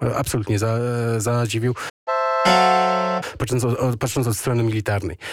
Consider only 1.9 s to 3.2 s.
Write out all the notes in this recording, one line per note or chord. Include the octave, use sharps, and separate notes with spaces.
C5 E5 A5
F#3 A4 F5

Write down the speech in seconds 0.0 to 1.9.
Absolutnie za, zadziwił,